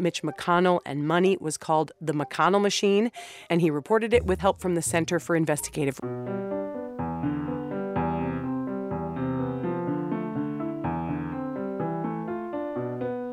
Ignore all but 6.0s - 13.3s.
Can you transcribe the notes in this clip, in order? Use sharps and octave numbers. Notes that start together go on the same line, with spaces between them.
B2
G3
D4
B3
E2
D3
B3
G3
E2
C3
C4
G3
E2
C3
B3
F3
D3
A3
D3
E4
E2
D3
C4
G3
E3
A3
F4
D4
B2
B3